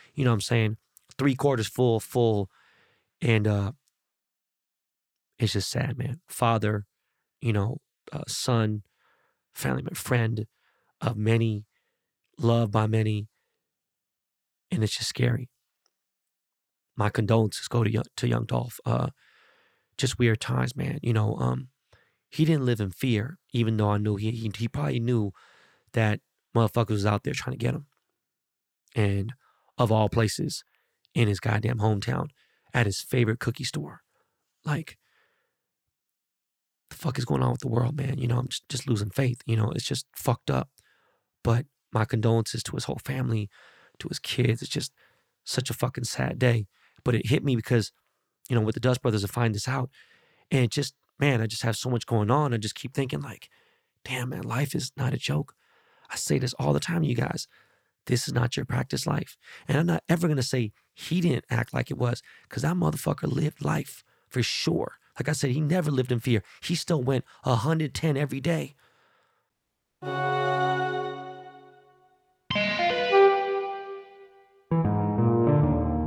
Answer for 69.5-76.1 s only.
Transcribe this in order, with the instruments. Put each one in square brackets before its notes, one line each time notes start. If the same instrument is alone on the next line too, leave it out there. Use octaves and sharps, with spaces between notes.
[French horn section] C#3 [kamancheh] F#4 F#5
[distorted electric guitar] D#5 C6
F5 C6
B4
[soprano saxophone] G4
[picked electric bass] E3
G#2
A#2
D3
D#2